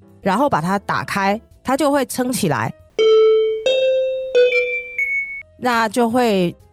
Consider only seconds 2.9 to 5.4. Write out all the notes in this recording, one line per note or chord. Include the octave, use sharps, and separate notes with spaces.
A4
C5
B4
D7
C#7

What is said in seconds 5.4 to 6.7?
那就会。